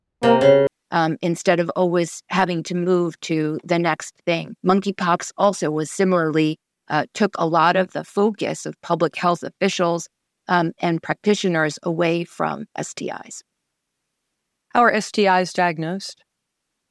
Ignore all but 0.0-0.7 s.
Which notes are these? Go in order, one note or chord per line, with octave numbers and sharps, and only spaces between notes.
C3 A#3
C#3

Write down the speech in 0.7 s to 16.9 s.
um, instead of always having to move to the next thing. Monkeypox also was similarly uh, took a lot of the focus of public health officials um, and practitioners away from STIs. How are STIs diagnosed?